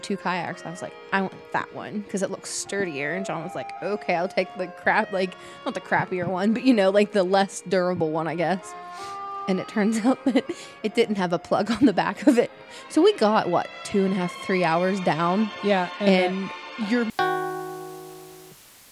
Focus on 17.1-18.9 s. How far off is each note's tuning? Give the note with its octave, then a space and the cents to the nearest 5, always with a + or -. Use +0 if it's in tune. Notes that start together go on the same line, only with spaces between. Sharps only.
D#3 +25 F#4 +0 G5 +0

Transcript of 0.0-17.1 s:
two kayaks, I was like, I want that one because it looks sturdier. And John was like, Okay, I'll take the crap, like not the crappier one, but you know, like the less durable one, I guess. And it turns out that it didn't have a plug on the back of it. So we got what two and a half, three hours down, yeah, and, and your